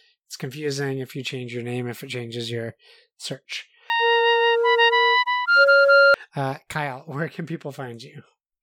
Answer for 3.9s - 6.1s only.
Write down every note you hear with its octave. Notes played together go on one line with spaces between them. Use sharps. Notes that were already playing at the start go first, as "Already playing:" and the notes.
Already playing: A#5
A#4
B5
A#5
B5
B5
F6
C#5
F6
F6